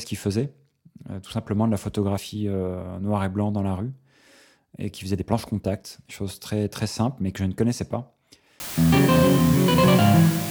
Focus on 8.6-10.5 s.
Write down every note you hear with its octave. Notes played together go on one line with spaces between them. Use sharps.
E2
C#3 F#3 G4
E2 C5
C#3 F#3
E2
C#3 F#3
E2 B4
C5
C#3 F#3 D5
G#2 F5
E3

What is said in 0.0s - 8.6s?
qu'ils faisaient, tout simplement de la photographie noir et blanc dans la rue, et qui faisaient des planches contact, chose très très simple, mais que je ne connaissais pas.